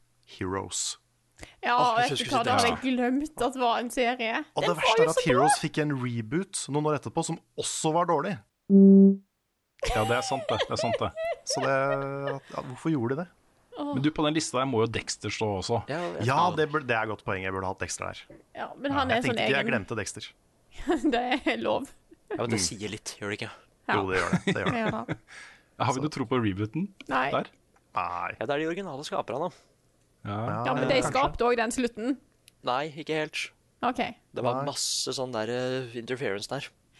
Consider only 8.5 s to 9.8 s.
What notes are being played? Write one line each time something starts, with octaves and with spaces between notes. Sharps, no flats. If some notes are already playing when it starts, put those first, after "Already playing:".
G3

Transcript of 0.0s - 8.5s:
Heroes. Ja, vet du hva, det hadde jeg glemt at var en serie. Og det verste er at! Heroes fikk en reboot noen år etterpå som også var dårlig.